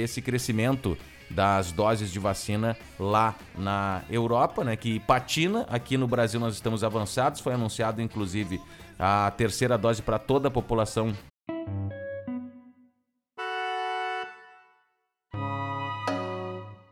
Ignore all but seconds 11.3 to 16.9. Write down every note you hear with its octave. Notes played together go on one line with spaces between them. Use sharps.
E4
G2
C#5
B3
F#4 A4 F#5 A5 B5
G#2 C#3 B5 D#6
F#3 C#4 F#4 D#5